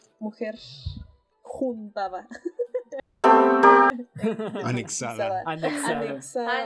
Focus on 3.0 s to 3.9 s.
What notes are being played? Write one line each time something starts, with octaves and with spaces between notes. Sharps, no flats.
A3 B3 C4 G4
G4 A#4 D5